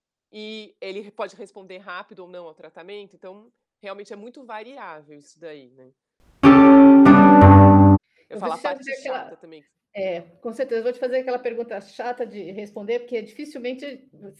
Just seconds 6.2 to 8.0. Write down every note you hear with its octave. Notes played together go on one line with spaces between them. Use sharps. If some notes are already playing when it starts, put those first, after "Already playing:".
C#4 G4 A4
G3 B3 D4
G2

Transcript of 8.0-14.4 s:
Eu, eu falo a parte chata aquela... também. É, com certeza. Vou te fazer aquela pergunta chata de responder, porque dificilmente